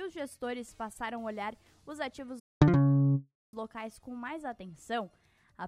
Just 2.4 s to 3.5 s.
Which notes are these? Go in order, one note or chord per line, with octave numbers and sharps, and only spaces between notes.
D3
F3
C#3